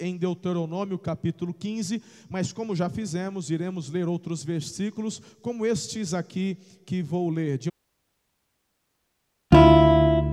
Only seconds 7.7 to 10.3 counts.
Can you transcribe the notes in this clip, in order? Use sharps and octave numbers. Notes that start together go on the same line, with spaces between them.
D2 E4 F4